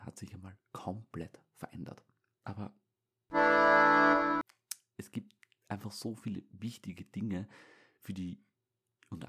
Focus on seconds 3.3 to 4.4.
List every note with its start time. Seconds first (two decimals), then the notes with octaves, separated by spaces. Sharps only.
3.33 E3 A3 D4 E4